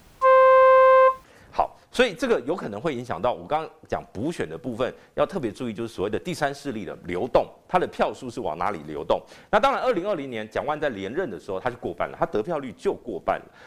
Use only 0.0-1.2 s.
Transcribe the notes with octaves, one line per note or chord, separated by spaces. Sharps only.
C5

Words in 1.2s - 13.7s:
好，所以这个有可能会影响到我刚刚讲补选的部分，要特别注意，就是所谓的第三势力的流动，他的票数是往哪里流动。那当然，二零二零年蒋万在连任的时候，他就过半了，他得票率就过半了，